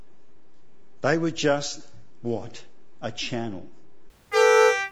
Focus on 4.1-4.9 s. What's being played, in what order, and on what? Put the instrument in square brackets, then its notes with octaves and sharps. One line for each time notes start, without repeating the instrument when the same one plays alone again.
[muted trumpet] G4 [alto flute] A4 [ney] B4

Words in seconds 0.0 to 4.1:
They were just what? A channel